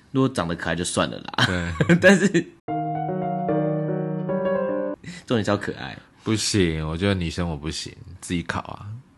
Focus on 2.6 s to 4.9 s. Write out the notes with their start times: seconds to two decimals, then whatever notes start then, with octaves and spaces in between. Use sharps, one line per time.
2.68 D#3 F5
2.95 F#5
3.08 F#3
3.22 F5
3.48 D#3 D5
3.88 F#3
4.29 G3 C#5
4.45 C#5
4.55 C5
4.69 D4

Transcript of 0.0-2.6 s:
如果长得可爱就算了啦。对， 但是